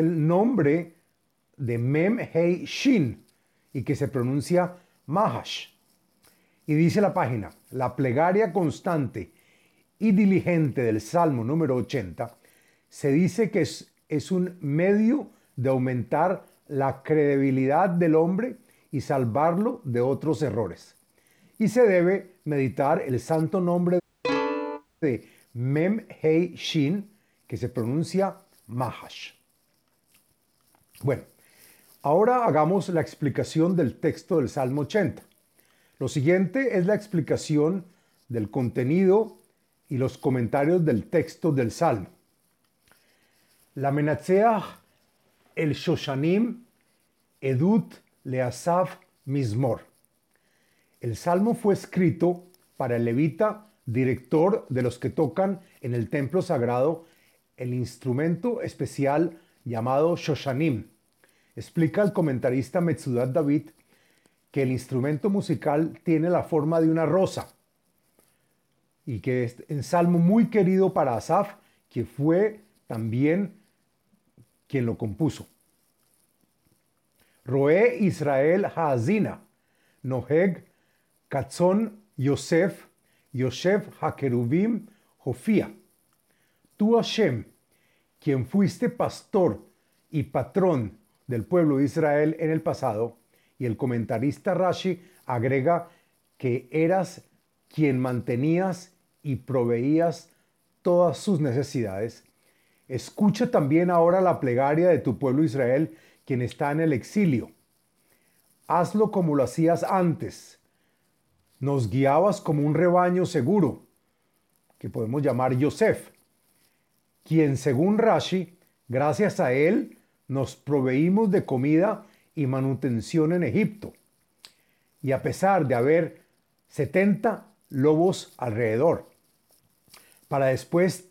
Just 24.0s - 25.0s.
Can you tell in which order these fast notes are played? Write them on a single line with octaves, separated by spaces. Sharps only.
B4 C#4 A4 D4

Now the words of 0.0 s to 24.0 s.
el nombre de Mem Hei Shin y que se pronuncia Mahash. Y dice la página, la plegaria constante y diligente del Salmo número 80 se dice que es, es un medio de aumentar la credibilidad del hombre y salvarlo de otros errores. Y se debe meditar el santo nombre